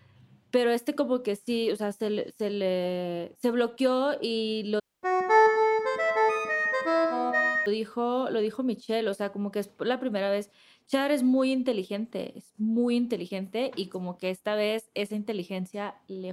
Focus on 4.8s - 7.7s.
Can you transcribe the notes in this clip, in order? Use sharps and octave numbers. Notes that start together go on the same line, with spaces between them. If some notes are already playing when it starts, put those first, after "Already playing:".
F#4
A4
A4
C5
E5
A4
D#6
D#5
C5
E4
B3
D#5